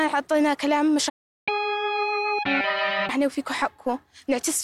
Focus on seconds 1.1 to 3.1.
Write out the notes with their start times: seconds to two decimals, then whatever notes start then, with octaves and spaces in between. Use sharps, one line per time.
1.48 G#4 G#5
2.46 G3 C#4 F#5
2.64 D#5 B5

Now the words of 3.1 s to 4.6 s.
رح نوفيكم حقكم نعتز